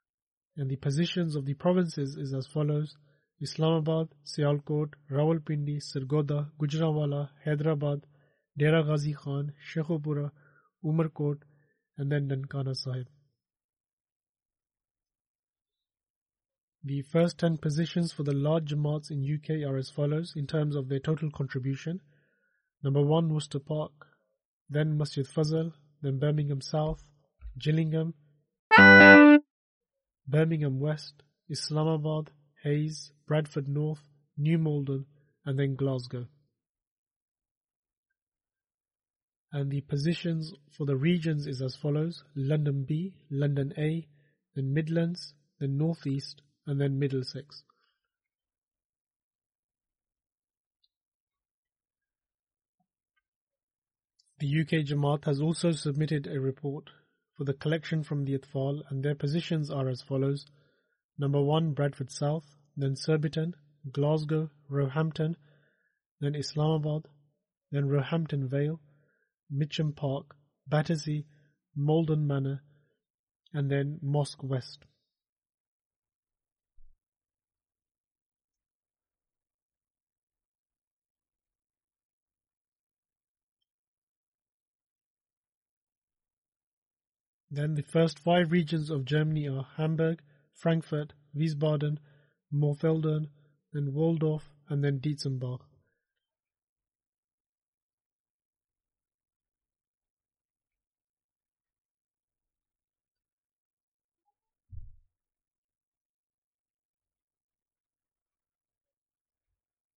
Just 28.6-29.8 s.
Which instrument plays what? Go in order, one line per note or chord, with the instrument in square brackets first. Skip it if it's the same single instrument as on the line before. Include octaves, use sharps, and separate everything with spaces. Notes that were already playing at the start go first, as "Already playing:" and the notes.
[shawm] A4
[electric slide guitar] G2 [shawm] B4
[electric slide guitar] D4